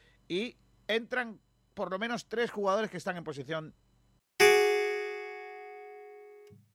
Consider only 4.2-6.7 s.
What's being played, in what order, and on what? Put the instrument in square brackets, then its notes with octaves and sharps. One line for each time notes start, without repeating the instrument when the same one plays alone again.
[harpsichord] F#4 G#4 D6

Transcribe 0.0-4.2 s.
Y entran por lo menos tres jugadores que están en posición